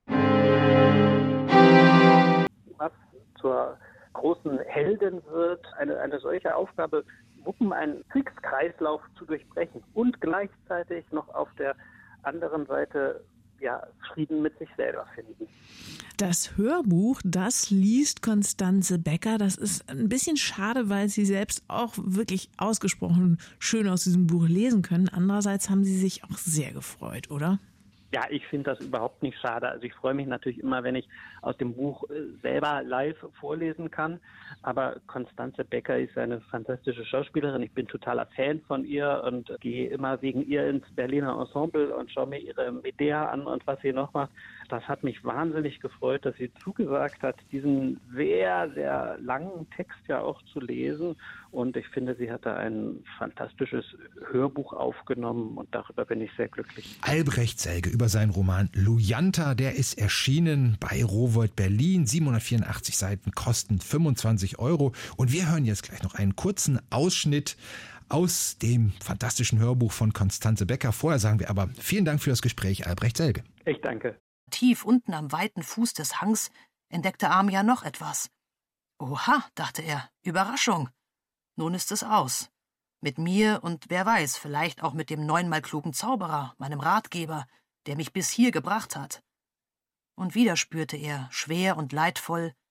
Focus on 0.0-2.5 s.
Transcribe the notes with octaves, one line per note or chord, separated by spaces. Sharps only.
G#2 D3 G#3 C4
E3 F3 C4 D#4 G4 B4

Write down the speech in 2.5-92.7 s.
was zur großen Heldin wird, eine, eine solche Aufgabe wuppen, einen Kriegskreislauf zu durchbrechen und gleichzeitig noch auf der anderen Seite ja, Frieden mit sich selber finden. Das Hörbuch, das liest Konstanze Becker. Das ist ein bisschen schade, weil sie selbst auch wirklich ausgesprochen schön aus diesem Buch lesen können. Andererseits haben sie sich auch sehr gefreut, oder? Ja, ich finde das überhaupt nicht schade. Also ich freue mich natürlich immer, wenn ich aus dem Buch äh, selber live vorlesen kann. Aber Konstanze Becker ist eine fantastische Schauspielerin. Ich bin totaler Fan von ihr und gehe immer wegen ihr ins Berliner Ensemble und schaue mir ihre Medea an und was sie noch macht. Das hat mich wahnsinnig gefreut, dass sie zugesagt hat, diesen sehr, sehr langen Text ja auch zu lesen. Und ich finde, sie hat da ein fantastisches Hörbuch aufgenommen und darüber bin ich sehr glücklich. Albrecht Selge über seinen Roman Lujanta, der ist erschienen bei Rowold Berlin. 784 Seiten kosten 25 Euro. Und wir hören jetzt gleich noch einen kurzen Ausschnitt aus dem fantastischen Hörbuch von Konstanze Becker. Vorher sagen wir aber vielen Dank für das Gespräch, Albrecht Selge. Ich danke. Tief unten am weiten Fuß des Hangs entdeckte Amia noch etwas. Oha, dachte er, Überraschung. Nun ist es aus. Mit mir und wer weiß, vielleicht auch mit dem neunmal klugen Zauberer, meinem Ratgeber, der mich bis hier gebracht hat. Und wieder spürte er, schwer und leidvoll,